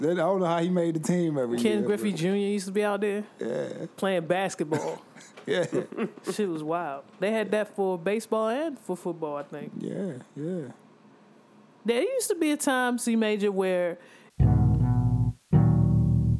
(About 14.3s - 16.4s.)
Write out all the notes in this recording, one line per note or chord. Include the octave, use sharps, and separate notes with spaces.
C2 G#2 B2 D#3
A1 B2
D1 A#2 D#3 F#3